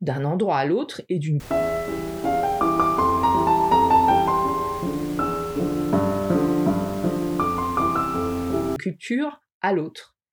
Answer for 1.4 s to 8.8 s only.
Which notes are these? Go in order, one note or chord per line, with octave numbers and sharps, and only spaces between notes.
E2 E5
E3 G3
E2 F5
G5
E3 G3 D6
D6
F2 C6
A#5
E3 G3
A5
F2 A#5
A5
E3 G3 G5
C6
E2
D3 F3
E2 E6
D3 F3
G2
D3 F3
G2
D3 F3
F2 D6
C6
C3 E3 G3 D6
E6
F2
C3 E3 G3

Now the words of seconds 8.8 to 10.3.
culture à l'autre.